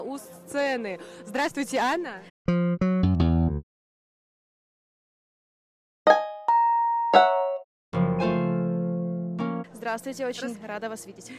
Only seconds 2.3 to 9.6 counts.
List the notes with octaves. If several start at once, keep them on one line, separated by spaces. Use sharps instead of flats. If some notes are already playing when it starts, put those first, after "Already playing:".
F3
F#3
F#2
E2
D2
D#5 G#5
A#5
C#5 E5 F#5
F#1 F3
A3 F4 C5 G#5 D#7
A#3 C#4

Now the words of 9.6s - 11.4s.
Здравствуйте, очень Рас... рада вас видеть.